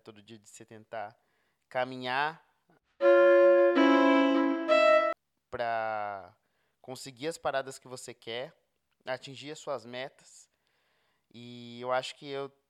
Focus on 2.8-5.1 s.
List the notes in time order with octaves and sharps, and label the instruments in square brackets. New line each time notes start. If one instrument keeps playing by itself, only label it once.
[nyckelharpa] F4 [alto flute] C#5
[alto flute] C#4 [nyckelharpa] E4 C5
[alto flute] D#5 [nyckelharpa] E5